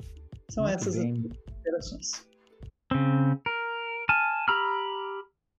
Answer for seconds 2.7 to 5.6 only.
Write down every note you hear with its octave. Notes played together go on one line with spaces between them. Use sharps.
C#3 C4
A#4
G#5 A5 F6
G4 A#5 B5 E6 F6